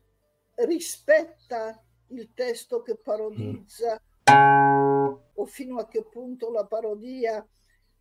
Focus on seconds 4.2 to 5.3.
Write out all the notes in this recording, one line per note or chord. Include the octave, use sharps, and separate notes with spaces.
C#3